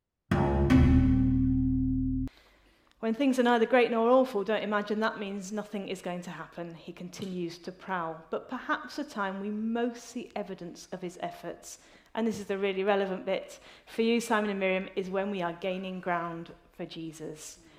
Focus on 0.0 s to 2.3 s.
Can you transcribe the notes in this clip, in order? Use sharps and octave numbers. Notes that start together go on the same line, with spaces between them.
C#2
D#1 C4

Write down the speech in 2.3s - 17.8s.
When things are neither great nor awful, don't imagine that means nothing is going to happen. He continues to prowl. But perhaps the time we most see evidence of his efforts, and this is the really relevant bit for you, Simon and Miriam, is when we are gaining ground for Jesus